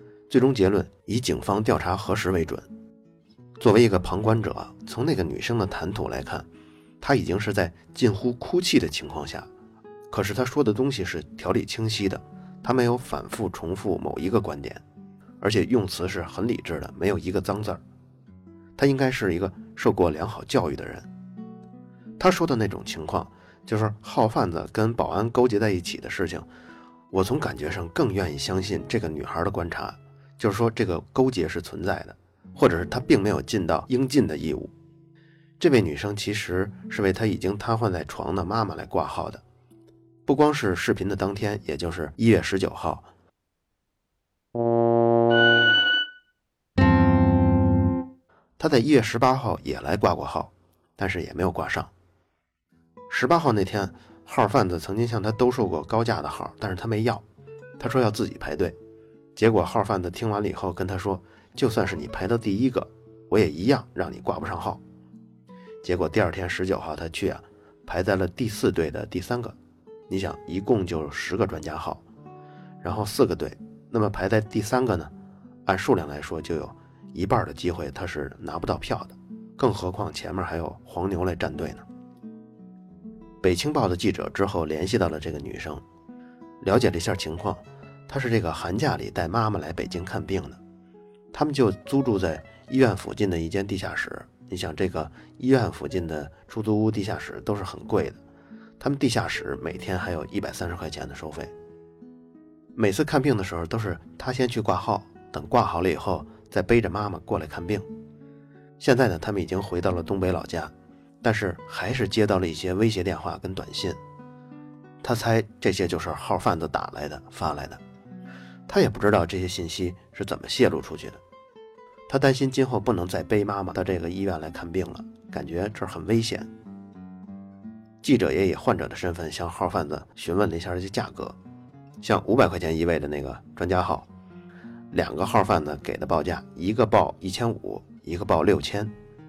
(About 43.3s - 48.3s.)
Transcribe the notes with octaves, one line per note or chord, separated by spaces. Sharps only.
A#2
F#6
E2 G2 F3 C4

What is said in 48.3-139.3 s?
他在一月十八号也来挂过号，但是也没有挂上。十八号那天，号贩子曾经向他兜售过高价的号，但是他没要，他说要自己排队。结果号贩子听完了以后跟他说：“就算是你排到第一个，我也一样让你挂不上号。”结果第二天十九号他去啊，排在了第四队的第三个。你想，一共就十个专家号，然后四个队，那么排在第三个呢？按数量来说就有。一半的机会他是拿不到票的，更何况前面还有黄牛来站队呢。北青报的记者之后联系到了这个女生，了解了一下情况，她是这个寒假里带妈妈来北京看病的，他们就租住在医院附近的一间地下室。你想，这个医院附近的出租屋地下室都是很贵的，他们地下室每天还有一百三十块钱的收费。每次看病的时候都是他先去挂号，等挂好了以后。再背着妈妈过来看病。现在呢，他们已经回到了东北老家，但是还是接到了一些威胁电话跟短信。他猜这些就是号贩子打来的、发来的。他也不知道这些信息是怎么泄露出去的。他担心今后不能再背妈妈到这个医院来看病了，感觉这很危险。记者也以患者的身份向号贩子询问了一下这些价格，像五百块钱一位的那个专家号。两个号贩子给的报价，一个报一千五，一个报六千。